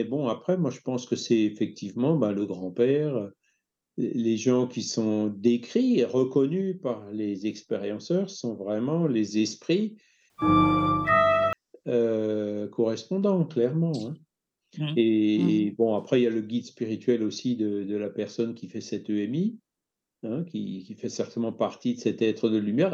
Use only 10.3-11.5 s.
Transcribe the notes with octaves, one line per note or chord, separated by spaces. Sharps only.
G1 F3 D#4 D6
G2 E5 D#6 A#6 B6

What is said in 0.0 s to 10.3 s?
bon, après, moi, je pense que c'est effectivement ben, le grand-père, les gens qui sont décrits et reconnus par les expérienceurs sont vraiment les esprits